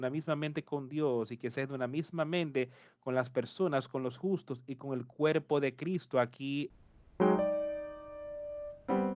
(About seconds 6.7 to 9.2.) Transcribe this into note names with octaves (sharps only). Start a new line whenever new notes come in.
F#3 G#3 D#4 G5
D5
G3 B3 C4